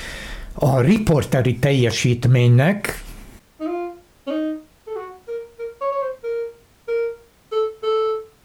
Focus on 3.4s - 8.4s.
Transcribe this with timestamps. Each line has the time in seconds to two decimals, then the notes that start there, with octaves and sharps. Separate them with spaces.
3.60 D#4
3.67 F4
4.27 C#4
4.31 D#4
4.87 A4
4.96 F#4
5.28 A#4
5.59 A#4
5.81 C#5
5.92 C#5
6.02 C5
6.24 A#4
6.88 A#4
7.52 A4
7.83 A4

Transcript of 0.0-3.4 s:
a riporteri teljesítménynek,